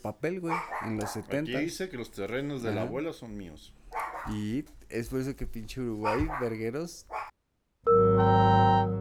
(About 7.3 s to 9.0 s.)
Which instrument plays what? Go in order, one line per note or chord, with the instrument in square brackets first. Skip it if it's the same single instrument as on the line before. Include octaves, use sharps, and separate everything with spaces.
[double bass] G#1 F#3 [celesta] A#4 E6
[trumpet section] C4 G5 A#5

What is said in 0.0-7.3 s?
papel, güey, en los Aquí setentas. dice que los terrenos de la abuela son míos. Y es por eso que pinche Uruguay, vergueros,